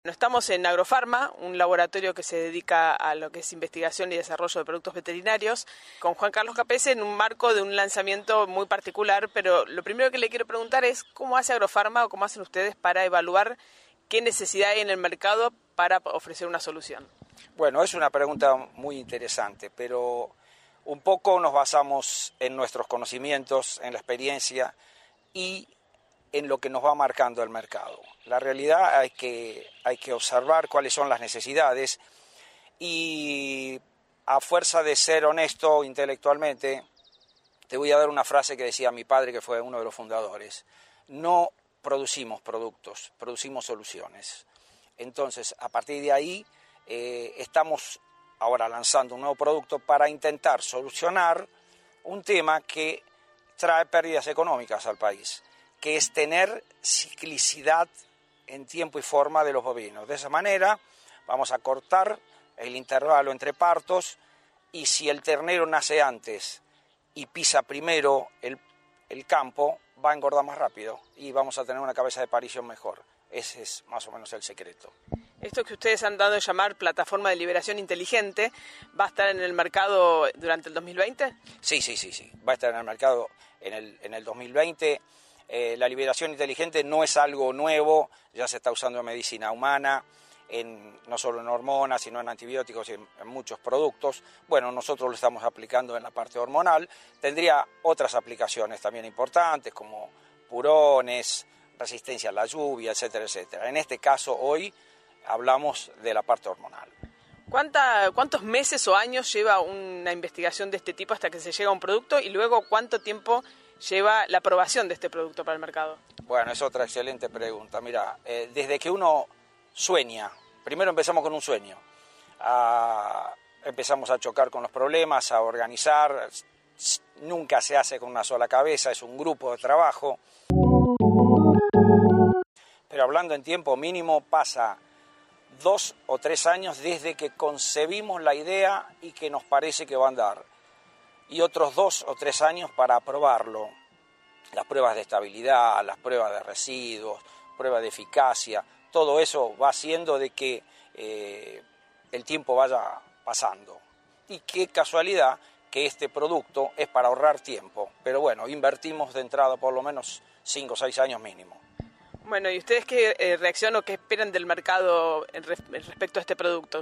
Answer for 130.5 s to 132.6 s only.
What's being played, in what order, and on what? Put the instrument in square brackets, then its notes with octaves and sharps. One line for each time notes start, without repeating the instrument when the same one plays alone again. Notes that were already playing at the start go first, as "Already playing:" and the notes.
Already playing: [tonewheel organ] D#2 C#3 F#3
B3
G#2 F#3 A3
B3
D#4
G#4
G#2 F#3 A3 G#4
F#4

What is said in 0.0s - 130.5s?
Estamos en Agrofarma, un laboratorio que se dedica a lo que es investigación y desarrollo de productos veterinarios, con Juan Carlos Capese en un marco de un lanzamiento muy particular, pero lo primero que le quiero preguntar es cómo hace Agrofarma o cómo hacen ustedes para evaluar qué necesidad hay en el mercado para ofrecer una solución. Bueno, es una pregunta muy interesante, pero un poco nos basamos en nuestros conocimientos, en la experiencia y en lo que nos va marcando el mercado. La realidad hay que, hay que observar cuáles son las necesidades y a fuerza de ser honesto intelectualmente, te voy a dar una frase que decía mi padre, que fue uno de los fundadores. No producimos productos, producimos soluciones. Entonces, a partir de ahí, eh, estamos ahora lanzando un nuevo producto para intentar solucionar un tema que trae pérdidas económicas al país que es tener ciclicidad en tiempo y forma de los bovinos. De esa manera vamos a cortar el intervalo entre partos y si el ternero nace antes y pisa primero el, campo, va a engordar más rápido y vamos a tener una cabeza de parición mejor. Ese es más o menos el secreto. Esto que ustedes han dado a llamar plataforma de liberación inteligente, ¿va a estar en el mercado durante el 2020? Sí, sí, sí, sí. Va a estar en el mercado en el, en el 2020 eh, la liberación inteligente no es algo nuevo, ya se está usando en medicina humana, no solo en hormonas, sino en antibióticos y en, muchos productos. Bueno, nosotros lo estamos aplicando en la parte hormonal. Tendría otras aplicaciones también importantes como purones, resistencia a la lluvia, etcétera, etcétera. En este caso, hoy hablamos de la parte hormonal. ¿Cuántos meses o años lleva una investigación de este tipo hasta que se llega a un producto y luego cuánto tiempo lleva la aprobación de este producto para el mercado? Bueno, es otra excelente pregunta. Mira, eh, desde que uno sueña, primero empezamos con un sueño, empezamos a chocar con los problemas, a organizar, nunca se hace con una sola cabeza, es un grupo de trabajo,